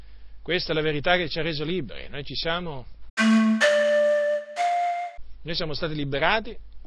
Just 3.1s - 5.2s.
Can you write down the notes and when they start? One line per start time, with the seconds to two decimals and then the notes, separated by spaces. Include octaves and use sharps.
3.18 A3
3.61 D5
4.57 F5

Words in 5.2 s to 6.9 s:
noi siamo stati liberati